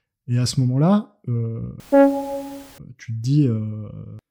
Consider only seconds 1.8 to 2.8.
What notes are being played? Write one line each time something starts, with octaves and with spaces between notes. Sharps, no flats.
C#4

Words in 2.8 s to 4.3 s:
tu te dis, euh,